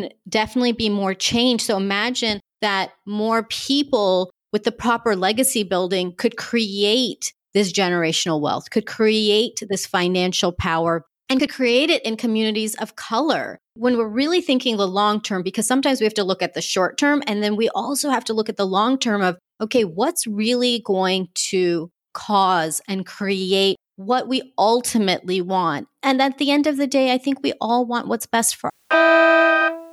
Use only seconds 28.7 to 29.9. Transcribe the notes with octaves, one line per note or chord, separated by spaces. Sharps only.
E4 D#5 G5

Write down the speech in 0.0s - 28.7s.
there can definitely be more change. So imagine that more people with the proper legacy building could create this generational wealth, could create this financial power and could create it in communities of color. When we're really thinking the long term, because sometimes we have to look at the short term and then we also have to look at the long term of, okay, what's really going to cause and create what we ultimately want. And at the end of the day, I think we all want what's best for